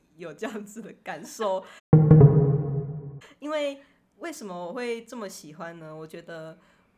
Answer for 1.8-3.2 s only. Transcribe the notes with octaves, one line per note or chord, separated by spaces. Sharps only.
D#3
D#3
C#3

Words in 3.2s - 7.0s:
因为为什么我会这么喜欢呢？我觉得